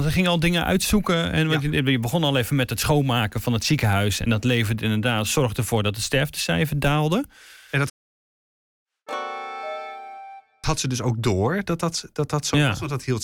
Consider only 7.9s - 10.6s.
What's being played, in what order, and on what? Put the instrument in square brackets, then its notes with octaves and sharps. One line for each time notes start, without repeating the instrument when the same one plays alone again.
[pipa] A#3 C4 F#4 [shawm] A4 [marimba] D5 [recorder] G5
[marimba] D#5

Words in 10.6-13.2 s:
had ze dus ook door, dat dat, dat, dat zo Ja. was, want dat hield